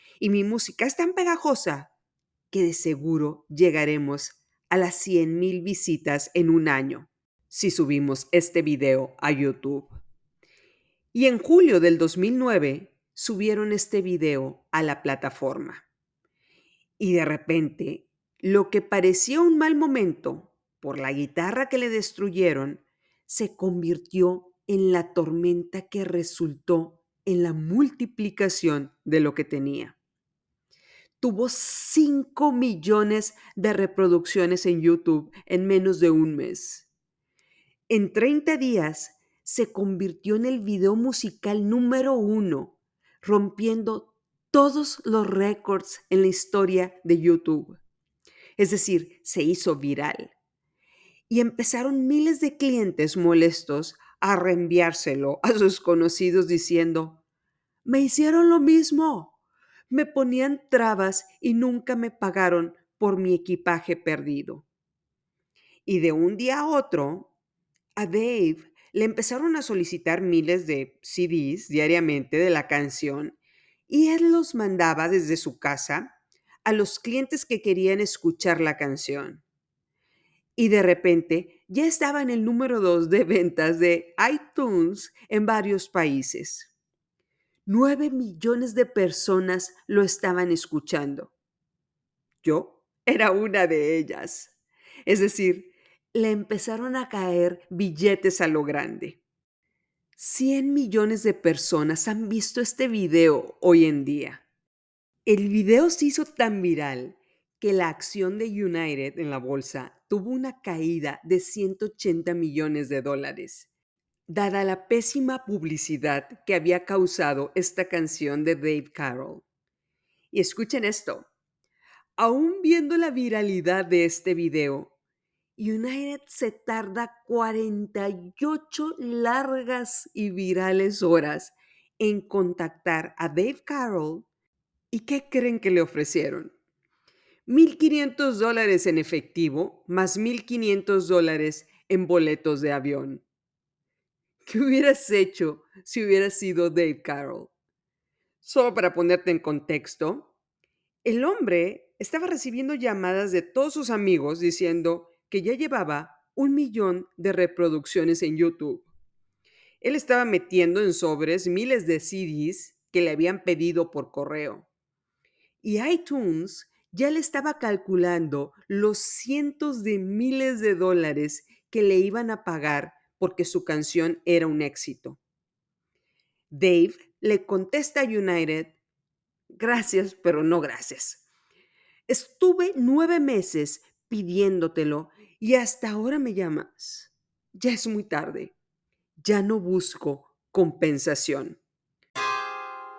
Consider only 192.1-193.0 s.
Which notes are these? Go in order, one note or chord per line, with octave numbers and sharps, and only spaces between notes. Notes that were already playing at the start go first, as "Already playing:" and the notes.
F4 G4 G#4 C5 G#5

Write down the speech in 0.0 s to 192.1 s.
y mi música es tan pegajosa que de seguro llegaremos a las 100.000 visitas en un año si subimos este video a YouTube. Y en julio del 2009 subieron este video a la plataforma. Y de repente, lo que parecía un mal momento por la guitarra que le destruyeron, se convirtió en la tormenta que resultó en la multiplicación de lo que tenía. Tuvo 5 millones de reproducciones en YouTube en menos de un mes. En 30 días se convirtió en el video musical número uno, rompiendo todos los récords en la historia de YouTube. Es decir, se hizo viral. Y empezaron miles de clientes molestos a reenviárselo a sus conocidos diciendo, me hicieron lo mismo, me ponían trabas y nunca me pagaron por mi equipaje perdido. Y de un día a otro, a Dave le empezaron a solicitar miles de CDs diariamente de la canción y él los mandaba desde su casa a los clientes que querían escuchar la canción y de repente ya estaba en el número 2 de ventas de iTunes en varios países. 9 millones de personas lo estaban escuchando. Yo era una de ellas. Es decir, le empezaron a caer billetes a lo grande. 100 millones de personas han visto este video hoy en día. El video se hizo tan viral que la acción de United en la bolsa tuvo una caída de 180 millones de dólares, dada la pésima publicidad que había causado esta canción de Dave Carroll. Y escuchen esto, aún viendo la viralidad de este video, United se tarda 48 largas y virales horas en contactar a Dave Carroll. ¿Y qué creen que le ofrecieron? 1.500 dólares en efectivo más 1.500 dólares en boletos de avión. ¿Qué hubieras hecho si hubieras sido Dave Carroll? Solo para ponerte en contexto, el hombre estaba recibiendo llamadas de todos sus amigos diciendo que ya llevaba un millón de reproducciones en YouTube. Él estaba metiendo en sobres miles de CDs que le habían pedido por correo. Y iTunes ya le estaba calculando los cientos de miles de dólares que le iban a pagar porque su canción era un éxito. Dave le contesta a United, Gracias, pero no gracias. Estuve nueve meses pidiéndotelo y hasta ahora me llamas. Ya es muy tarde. Ya no busco compensación.